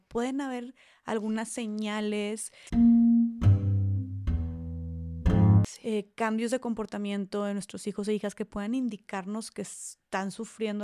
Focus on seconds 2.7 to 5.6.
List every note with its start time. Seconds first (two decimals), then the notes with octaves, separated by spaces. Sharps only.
2.72 A#3
3.42 G2 C4
4.27 E2
5.26 F2 G#2